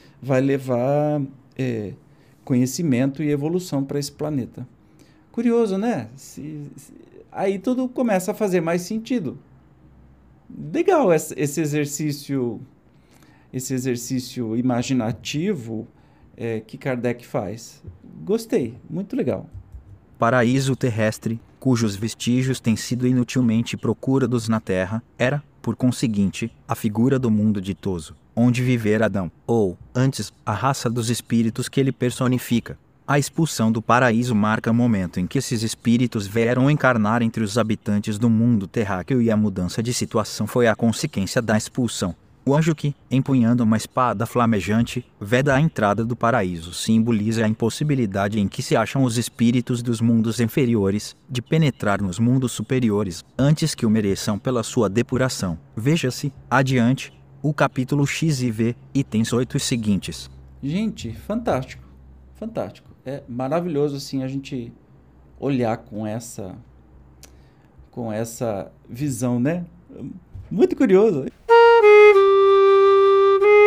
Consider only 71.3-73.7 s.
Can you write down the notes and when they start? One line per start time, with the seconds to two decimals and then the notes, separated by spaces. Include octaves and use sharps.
71.48 A#4
71.81 G#4
72.13 G4
73.40 G4
73.44 G#4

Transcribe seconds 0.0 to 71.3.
vai levar é, conhecimento e evolução para esse planeta. Curioso, né? Se, se, aí tudo começa a fazer mais sentido. Legal esse exercício, esse exercício imaginativo é, que Kardec faz. Gostei, muito legal. Paraíso terrestre, cujos vestígios têm sido inutilmente procurados na Terra, era, por conseguinte, a figura do mundo ditoso, onde vivera Adão, ou, antes, a raça dos espíritos que ele personifica. A expulsão do paraíso marca o momento em que esses espíritos vieram encarnar entre os habitantes do mundo terráqueo e a mudança de situação foi a consequência da expulsão. O anjo que, empunhando uma espada flamejante, veda a entrada do paraíso simboliza a impossibilidade em que se acham os espíritos dos mundos inferiores de penetrar nos mundos superiores antes que o mereçam pela sua depuração. Veja-se, adiante, o capítulo X e V, itens 8 e seguintes. Gente, fantástico. Fantástico. É maravilhoso assim a gente olhar com essa com essa visão, né? Muito curioso.